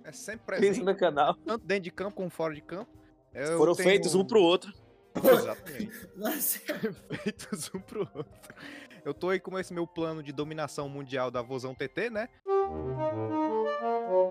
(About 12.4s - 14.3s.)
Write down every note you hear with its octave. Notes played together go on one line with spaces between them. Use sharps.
G4
D#2
C3
D#4
A2
D#4
A3
D5
A#3
F#3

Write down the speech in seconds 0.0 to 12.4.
É sempre Crise presente, no canal. tanto dentro de campo como fora de campo. Eu Foram tenho- feitos um pro outro. Exatamente. Feitos um pro outro. Eu tô aí com esse meu plano de dominação mundial da Vozão TT, né?